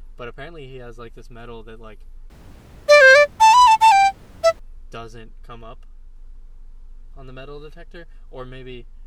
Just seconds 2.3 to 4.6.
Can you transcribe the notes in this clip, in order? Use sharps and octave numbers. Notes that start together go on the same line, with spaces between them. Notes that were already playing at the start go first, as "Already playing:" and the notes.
D5
C5
D5
A5
B5
A5
A5
G5
E5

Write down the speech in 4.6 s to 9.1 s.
doesn't come up on the metal detector, or maybe